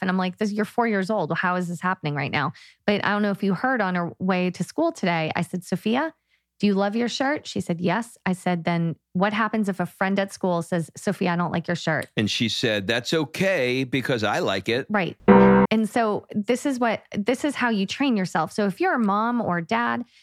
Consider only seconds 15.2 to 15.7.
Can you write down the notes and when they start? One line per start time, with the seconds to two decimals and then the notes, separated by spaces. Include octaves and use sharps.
15.28 C2 C3 G3 B3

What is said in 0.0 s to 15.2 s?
And I'm like, this, You're four years old. How is this happening right now? But I don't know if you heard on her way to school today, I said, Sophia, do you love your shirt? She said, Yes. I said, Then what happens if a friend at school says, Sophia, I don't like your shirt? And she said, "That's okay because I like it." Right.